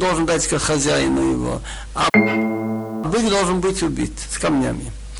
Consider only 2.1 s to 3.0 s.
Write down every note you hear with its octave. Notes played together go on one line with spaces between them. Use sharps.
A2 C7